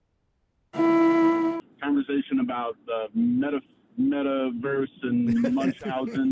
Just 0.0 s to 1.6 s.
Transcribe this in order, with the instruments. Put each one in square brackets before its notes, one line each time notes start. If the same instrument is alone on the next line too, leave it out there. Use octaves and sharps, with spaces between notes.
[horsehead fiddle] E4